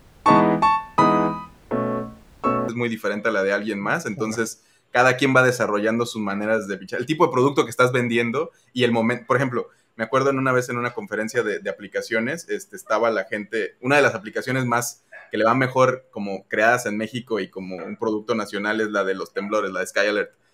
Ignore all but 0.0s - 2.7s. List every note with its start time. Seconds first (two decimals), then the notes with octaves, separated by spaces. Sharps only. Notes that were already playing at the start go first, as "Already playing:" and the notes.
0.26 E3 G#3 B3 D#4 A5 C#6
0.62 A5 C#6
0.98 E3 G#3 B3 D#4 B5 D#6
1.71 B2 A3 C#4
2.44 B2 A3 C#4 C#6 E6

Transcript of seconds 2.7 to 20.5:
es muy diferente a la de alguien más. Entonces, cada quien va desarrollando sus maneras de pichar. El tipo de producto que estás vendiendo y el momento, por ejemplo, me acuerdo en una vez en una conferencia de, de aplicaciones, este, estaba la gente, una de las aplicaciones más que le va mejor como creadas en México y como un producto nacional es la de los temblores, la de Sky Alert.